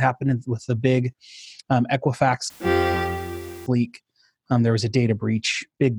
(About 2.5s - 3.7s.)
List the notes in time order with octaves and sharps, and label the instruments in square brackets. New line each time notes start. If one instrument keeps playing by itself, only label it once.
[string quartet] F2 F3 G4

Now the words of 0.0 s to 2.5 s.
happened with the big um, Equifax